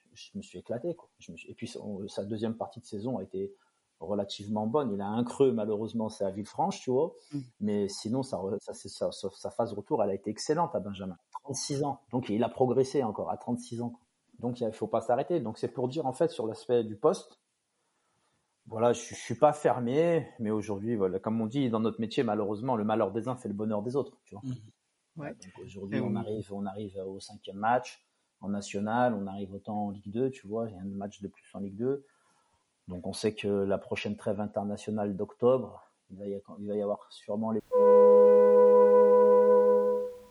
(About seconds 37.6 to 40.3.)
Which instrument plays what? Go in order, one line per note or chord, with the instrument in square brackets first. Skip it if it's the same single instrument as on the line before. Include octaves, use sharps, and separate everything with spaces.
[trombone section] G#3 B4